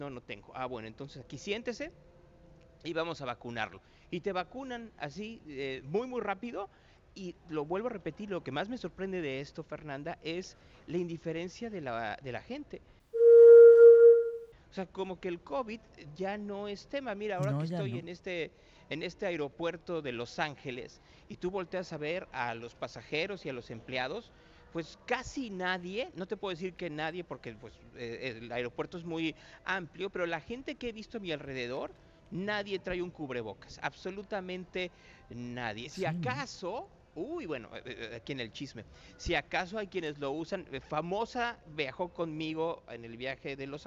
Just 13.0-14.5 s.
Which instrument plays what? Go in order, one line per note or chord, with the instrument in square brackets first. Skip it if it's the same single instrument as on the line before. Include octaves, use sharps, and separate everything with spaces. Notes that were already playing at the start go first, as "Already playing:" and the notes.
[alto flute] A#4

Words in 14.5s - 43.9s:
O sea, como que el COVID ya no es tema. Mira, ahora No, que estoy no. en este en este aeropuerto de Los Ángeles y tú volteas a ver a los pasajeros y a los empleados, pues casi nadie, no te puedo decir que nadie porque pues eh, el aeropuerto es muy amplio, pero la gente que he visto a mi alrededor, nadie trae un cubrebocas, absolutamente nadie. Si acaso, uy, bueno, eh, eh, aquí en el chisme, si acaso hay quienes lo usan, eh, famosa viajó conmigo en el viaje de Los